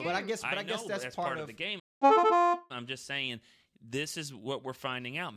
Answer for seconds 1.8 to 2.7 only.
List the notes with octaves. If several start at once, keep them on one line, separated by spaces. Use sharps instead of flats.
C#4
A4
F4
A4
F4